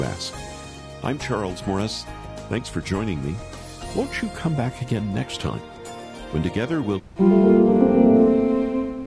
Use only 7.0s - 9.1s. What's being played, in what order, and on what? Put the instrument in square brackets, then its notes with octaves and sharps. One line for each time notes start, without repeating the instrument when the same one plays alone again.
[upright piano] G3 [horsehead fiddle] F4
[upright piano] A3
A#3
A#3
[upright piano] A#3 [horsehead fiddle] D4
[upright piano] C4
A#3
A3
[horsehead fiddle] C4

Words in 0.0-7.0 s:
ask. I'm Charles Morris. Thanks for joining me. Won't you come back again next time when together we'll